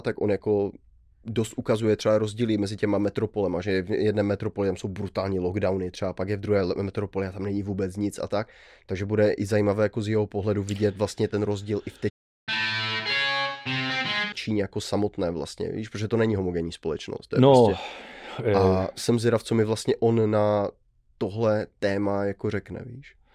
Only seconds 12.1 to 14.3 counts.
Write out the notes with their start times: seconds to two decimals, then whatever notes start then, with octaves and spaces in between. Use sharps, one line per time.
12.49 A3 E4
13.06 G#4 C#5
13.67 C3
13.90 C4
14.06 G#3